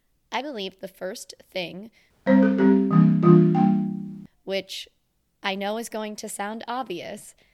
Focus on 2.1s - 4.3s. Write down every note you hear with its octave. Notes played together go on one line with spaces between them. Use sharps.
G3 C4 C5
A4
G3 C4 G4
E3 G3 A#3 D4
E3 G3 A#3 D4 F4
G3 A#3 D4 G5